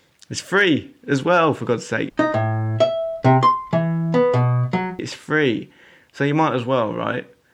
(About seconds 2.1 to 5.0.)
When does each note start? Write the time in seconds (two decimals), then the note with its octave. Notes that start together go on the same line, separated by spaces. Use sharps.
2.19 D#4
2.34 A2
2.80 E5
3.24 C3
3.43 C6
3.73 E3
4.14 B3
4.34 B2
4.73 F#3